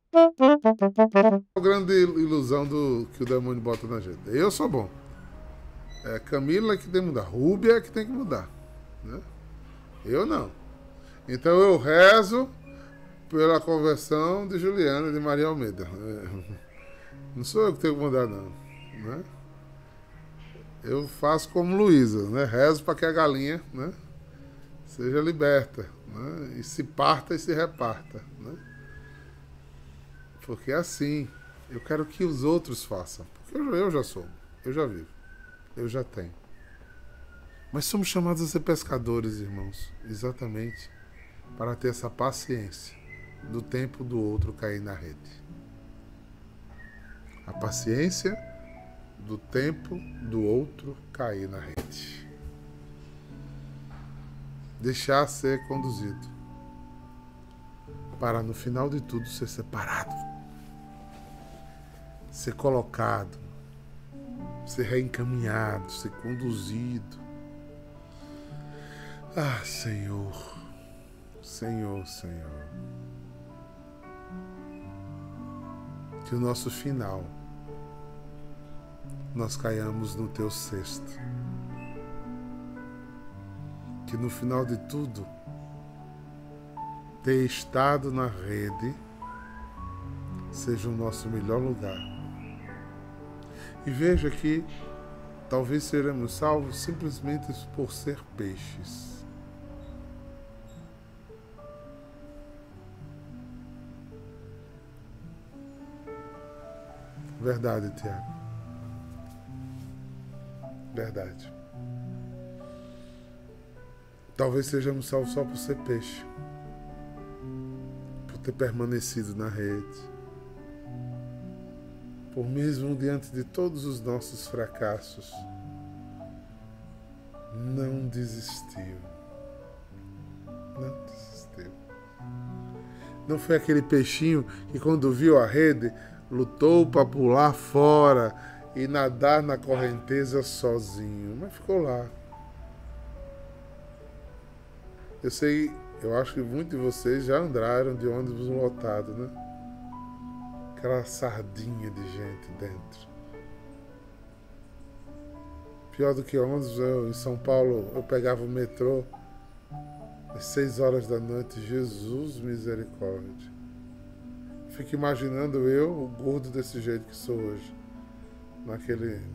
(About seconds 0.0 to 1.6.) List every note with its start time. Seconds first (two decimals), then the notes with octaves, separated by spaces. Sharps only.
0.15 E4
0.41 C4
0.48 D4
0.65 A3
0.81 G3
0.98 A3
1.15 G3
1.23 A3
1.30 G3